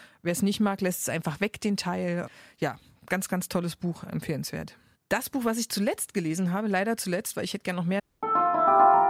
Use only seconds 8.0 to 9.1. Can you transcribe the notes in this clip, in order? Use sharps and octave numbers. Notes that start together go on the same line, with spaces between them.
A4
F4
E4
G4
F4
A#5